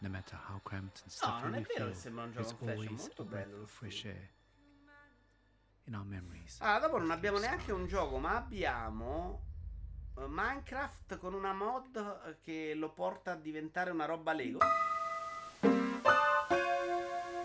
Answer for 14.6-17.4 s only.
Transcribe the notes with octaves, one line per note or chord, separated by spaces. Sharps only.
E5 D#6 B6
G3 A#3 C4
C5 D5 A5 C6 D#6 F#6
F4 C#5 G6 D#7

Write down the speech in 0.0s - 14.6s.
No matter how cramped and no, non è vero che sembra un gioco flash, è molto bello. Fresh air in our memories. Ah, dopo non abbiamo neanche un gioco, ma abbiamo uh, Minecraft con una mod che lo porta a diventare una roba Lego.